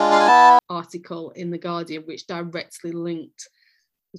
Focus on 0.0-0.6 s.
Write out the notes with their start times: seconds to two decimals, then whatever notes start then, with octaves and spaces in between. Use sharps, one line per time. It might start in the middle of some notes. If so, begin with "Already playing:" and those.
Already playing: G#3 D4 F4
0.12 F5
0.20 G#5
0.27 B3 E4 A5